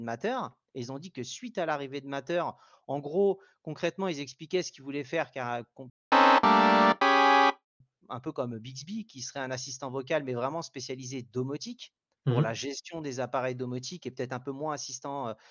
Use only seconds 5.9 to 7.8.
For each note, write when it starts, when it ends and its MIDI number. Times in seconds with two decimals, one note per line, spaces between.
6.12 6.38 60
6.12 6.38 61
6.12 6.38 63
6.12 6.38 69
6.12 6.38 71
6.43 6.92 55
6.43 6.92 57
6.43 6.92 58
6.43 6.92 62
7.01 7.50 61
7.01 7.50 67
7.01 7.50 68
7.01 7.50 83